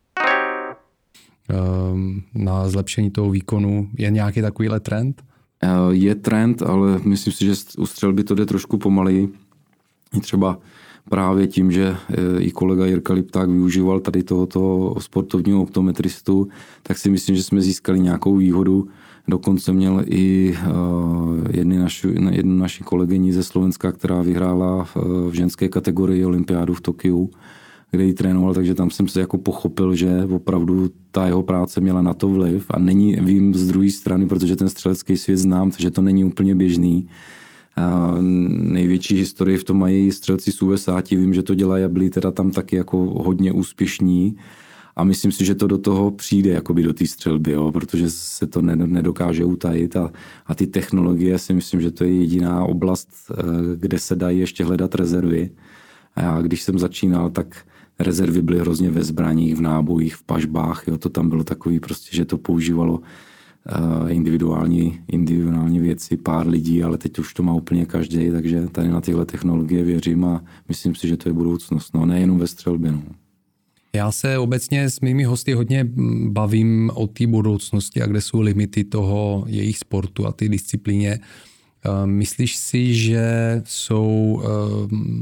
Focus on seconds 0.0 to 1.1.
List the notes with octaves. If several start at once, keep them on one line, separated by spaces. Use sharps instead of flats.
C4 D#4 F#4 G4 C#5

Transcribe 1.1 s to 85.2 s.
ehm, na zlepšení toho výkonu. Je nějaký takovýhle trend? Eh, je trend, ale myslím si, že u střelby to jde trošku pomaleji. Třeba právě tím, že eh, i kolega Jirka Lipták využíval tady tohoto sportovního optometristu, tak si myslím, že jsme získali nějakou výhodu, Dokonce měl i eh, jedny naši, jednu naši kolegyni ze Slovenska, která vyhrála v ženské kategorii olympiádu v Tokiu kde ji trénoval, takže tam jsem se jako pochopil, že opravdu ta jeho práce měla na to vliv a není, vím z druhé strany, protože ten střelecký svět znám, takže to není úplně běžný. A největší historii v tom mají střelci z USA, vím, že to dělají a byli teda tam taky jako hodně úspěšní a myslím si, že to do toho přijde, jakoby do té střelby, jo, protože se to nedokáže utajit a, a ty technologie si myslím, že to je jediná oblast, eh, kde se dají ještě hledat rezervy. A já, když jsem začínal, tak rezervy byly hrozně ve zbraních, v nábojích, v pažbách, jo, to tam bylo takový prostě, že to používalo eh, individuální, individuální věci, pár lidí, ale teď už to má úplně každý, takže tady na tyhle technologie věřím a myslím si, že to je budoucnost, no nejenom ve střelbě. No. Já se obecně s mými hosty hodně bavím o té budoucnosti a kde jsou limity toho jejich sportu a ty disciplíně. Eh, myslíš si, že jsou